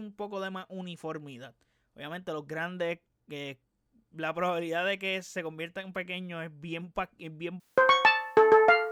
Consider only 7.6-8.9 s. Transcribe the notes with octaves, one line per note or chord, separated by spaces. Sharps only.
C5
C#6
A5
A4
A4
F5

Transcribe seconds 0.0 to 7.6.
un poco de más uniformidad. Obviamente los grandes, que la probabilidad de que se conviertan en pequeños es bien, bien